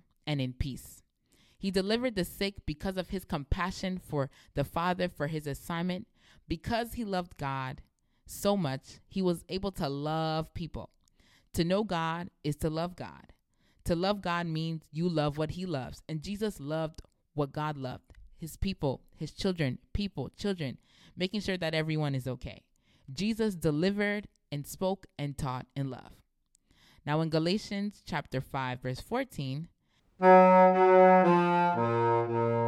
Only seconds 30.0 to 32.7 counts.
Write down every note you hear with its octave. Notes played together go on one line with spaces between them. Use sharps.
F#3
F#3
F3
A#2
A#2